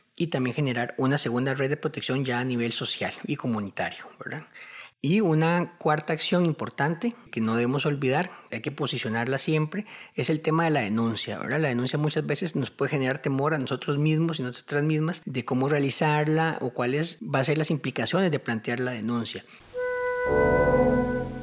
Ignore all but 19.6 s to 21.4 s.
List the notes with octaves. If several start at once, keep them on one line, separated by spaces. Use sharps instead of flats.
B4
F1 D2 B3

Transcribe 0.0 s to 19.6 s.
y también generar una segunda red de protección ya a nivel social y comunitario. ¿verdad? Y una cuarta acción importante que no debemos olvidar, hay que posicionarla siempre, es el tema de la denuncia. ¿verdad? La denuncia muchas veces nos puede generar temor a nosotros mismos y nosotras mismas de cómo realizarla o cuáles van a ser las implicaciones de plantear la denuncia.